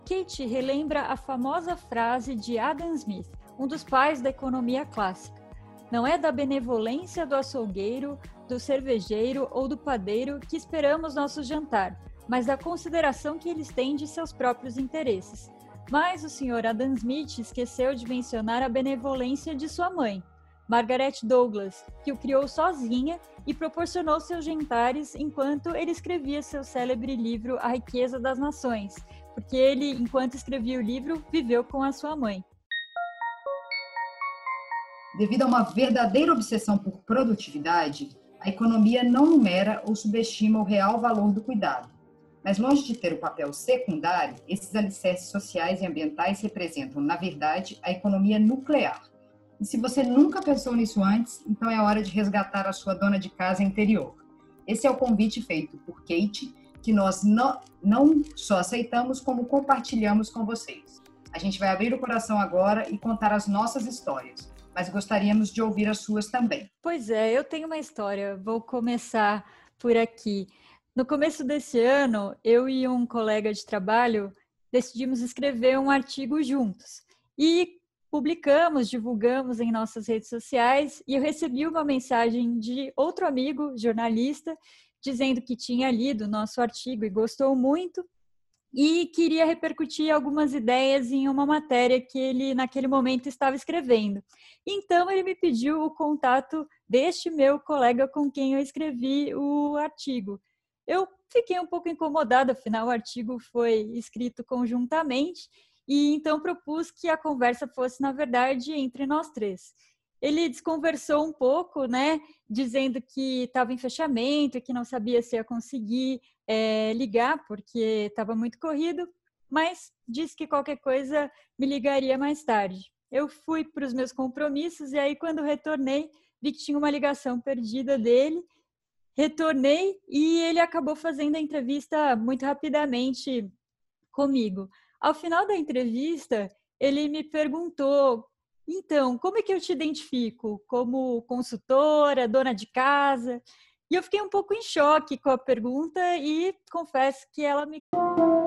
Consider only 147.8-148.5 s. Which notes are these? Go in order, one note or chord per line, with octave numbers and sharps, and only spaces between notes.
F4
E4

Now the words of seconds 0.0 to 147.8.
Kate relembra a famosa frase de Adam Smith, um dos pais da economia clássica. Não é da benevolência do açougueiro, do cervejeiro ou do padeiro que esperamos nosso jantar, mas da consideração que eles têm de seus próprios interesses. Mas o Sr. Adam Smith esqueceu de mencionar a benevolência de sua mãe, Margaret Douglas, que o criou sozinha e proporcionou seus jantares enquanto ele escrevia seu célebre livro A Riqueza das Nações, porque ele, enquanto escrevia o livro, viveu com a sua mãe. Devido a uma verdadeira obsessão por produtividade, a economia não numera ou subestima o real valor do cuidado. Mas longe de ter o papel secundário, esses alicerces sociais e ambientais representam, na verdade, a economia nuclear, e se você nunca pensou nisso antes, então é hora de resgatar a sua dona de casa interior. Esse é o convite feito por Kate, que nós não, não só aceitamos, como compartilhamos com vocês. A gente vai abrir o coração agora e contar as nossas histórias, mas gostaríamos de ouvir as suas também. Pois é, eu tenho uma história, vou começar por aqui. No começo desse ano, eu e um colega de trabalho decidimos escrever um artigo juntos. E publicamos, divulgamos em nossas redes sociais e eu recebi uma mensagem de outro amigo, jornalista, dizendo que tinha lido nosso artigo e gostou muito e queria repercutir algumas ideias em uma matéria que ele naquele momento estava escrevendo. Então ele me pediu o contato deste meu colega com quem eu escrevi o artigo. Eu fiquei um pouco incomodada, afinal o artigo foi escrito conjuntamente e então propus que a conversa fosse, na verdade, entre nós três. Ele desconversou um pouco, né, dizendo que estava em fechamento, que não sabia se ia conseguir é, ligar, porque estava muito corrido, mas disse que qualquer coisa me ligaria mais tarde. Eu fui para os meus compromissos e aí, quando retornei, vi que tinha uma ligação perdida dele. Retornei e ele acabou fazendo a entrevista muito rapidamente comigo. Ao final da entrevista, ele me perguntou então, como é que eu te identifico? Como consultora, dona de casa? E eu fiquei um pouco em choque com a pergunta e confesso que ela me